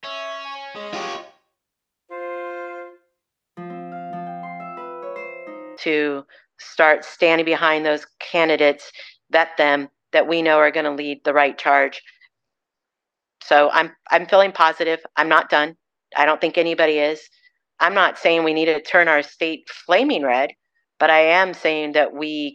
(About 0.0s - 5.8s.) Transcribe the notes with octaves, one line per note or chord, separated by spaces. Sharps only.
C#4 C#5 E5
G#5
G#3 D#5
F4 G4 C#5
F4 C5
F3
C4
F5
F3
G5
C6
E5
B4
C#5
C5
D#4